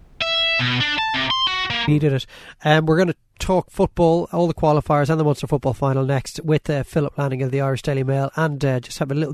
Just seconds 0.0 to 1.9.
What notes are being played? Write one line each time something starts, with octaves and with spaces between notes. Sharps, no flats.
E5
B2
D4
A5
C3
C6
F#4
A#3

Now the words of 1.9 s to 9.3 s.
needed it? Um, we're going to talk football, all the qualifiers, and the Munster football final next with uh, Philip Lanigan of the Irish Daily Mail, and uh, just have a little